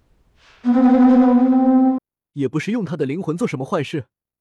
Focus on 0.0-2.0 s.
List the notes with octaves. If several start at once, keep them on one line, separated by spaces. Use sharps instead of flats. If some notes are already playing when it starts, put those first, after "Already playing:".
B3
C4
B3
C4
B3
C4
B3
C4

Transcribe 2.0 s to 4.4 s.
也不是用她的灵魂做什么坏事，